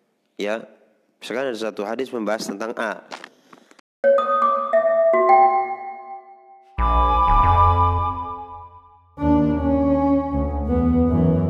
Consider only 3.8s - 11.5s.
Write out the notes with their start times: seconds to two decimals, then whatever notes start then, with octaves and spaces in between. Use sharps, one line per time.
4.04 C#5
4.18 D#6
4.42 D6
4.73 E5
5.13 F#4
5.29 G5
6.78 A#1 G#5 B5 D6
7.27 D1
7.43 F2
9.19 D#2 D4
9.60 C#4
10.32 D2
10.66 E2 B3
11.07 F#2 E3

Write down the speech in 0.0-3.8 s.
ya. Misalkan ada satu hadis membahas tentang A.